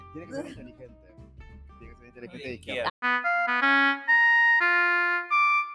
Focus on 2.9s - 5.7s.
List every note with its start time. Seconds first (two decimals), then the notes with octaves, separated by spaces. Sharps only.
3.03 B3
3.24 F5
3.48 B3
3.62 C#4
4.08 A#5
4.61 F4
5.31 D6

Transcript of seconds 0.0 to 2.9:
Tiene que ser inteligente. Inteligente de izquierda.